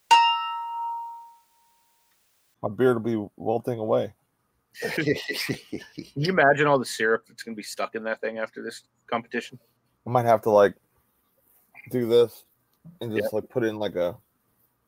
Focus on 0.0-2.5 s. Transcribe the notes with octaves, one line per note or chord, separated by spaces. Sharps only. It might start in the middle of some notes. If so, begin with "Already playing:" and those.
A#5 E6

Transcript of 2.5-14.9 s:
My beard will be wilting away. Can you imagine all the syrup that's going to be stuck in that thing after this competition? I might have to like do this and just like put in like a